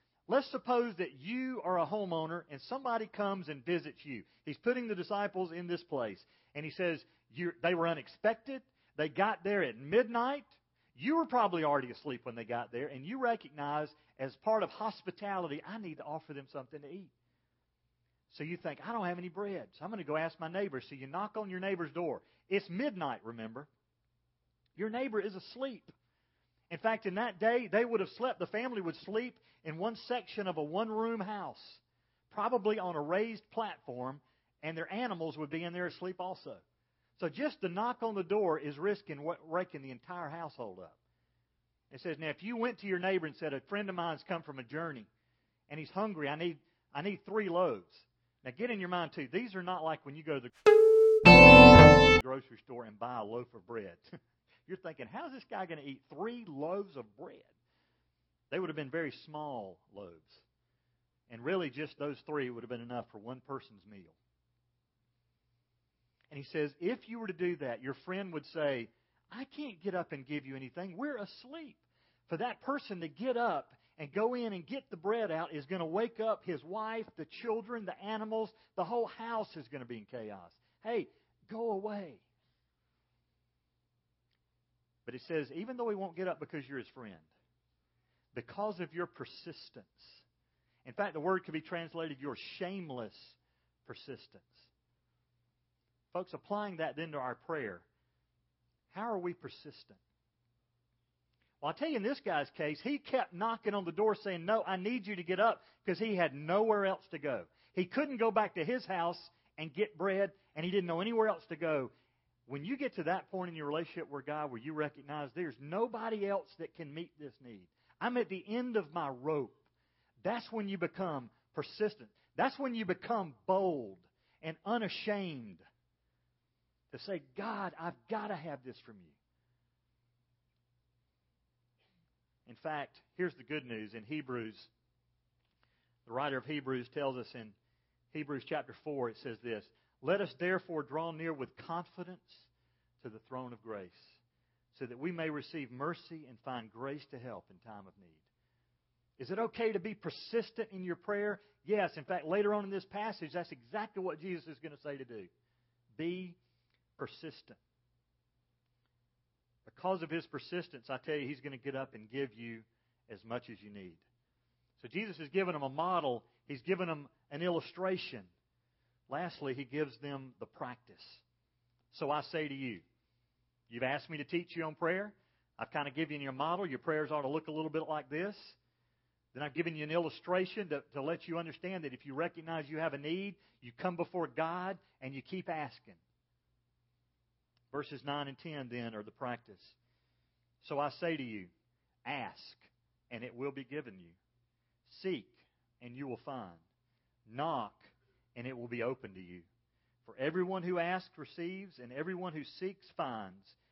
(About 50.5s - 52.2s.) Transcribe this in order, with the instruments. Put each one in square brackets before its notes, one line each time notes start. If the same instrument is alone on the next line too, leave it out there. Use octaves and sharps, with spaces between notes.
[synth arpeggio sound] G#4 [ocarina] A4
[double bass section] F1 B3 C4 [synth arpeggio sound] F3 [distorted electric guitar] A4 [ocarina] D5
[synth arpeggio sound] F2 D#3